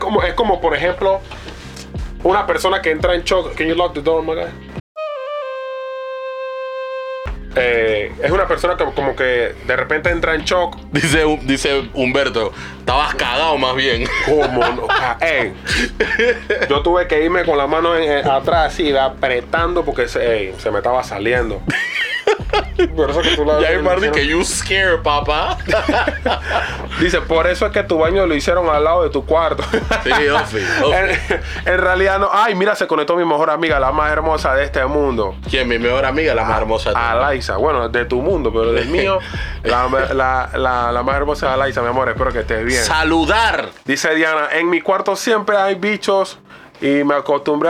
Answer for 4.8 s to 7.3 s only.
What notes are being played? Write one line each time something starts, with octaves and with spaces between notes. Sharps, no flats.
D#5
D5
C5
D5
C5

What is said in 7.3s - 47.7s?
Eh, es una persona que como que de repente entra en shock. Dice, dice Humberto, estabas cagado más bien. ¿Cómo no? Ey. Yo tuve que irme con la mano en- en- atrás así, apretando porque se, ey, se me estaba saliendo. Por eso que tú la Ya hicieron- que you scare, papá. Dice, por eso es que tu baño lo hicieron al lado de tu cuarto. Sí, Ofi, Ofi. en, en realidad no. Ay, mira, se conectó mi mejor amiga, la más hermosa de este mundo. ¿Quién? Mi mejor amiga, la más hermosa. de. Alaisa. Bueno, de tu mundo, pero del mío, la, la- la- la más hermosa es Alaisa, mi amor. Espero que estés bien. Saludar. Dice Diana, en mi cuarto siempre hay bichos y me acostumbré